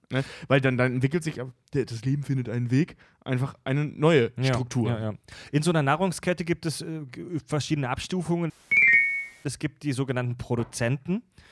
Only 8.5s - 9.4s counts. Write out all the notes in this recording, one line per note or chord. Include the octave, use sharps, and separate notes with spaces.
C#7
D7
C7
A#6
C#7